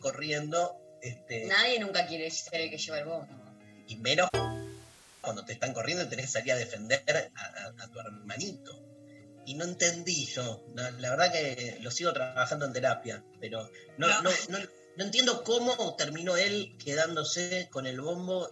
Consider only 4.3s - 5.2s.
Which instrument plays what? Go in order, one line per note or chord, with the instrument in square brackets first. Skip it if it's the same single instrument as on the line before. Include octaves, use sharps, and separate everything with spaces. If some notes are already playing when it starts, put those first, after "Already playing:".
[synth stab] D#2 A#2 E4 G4 G#6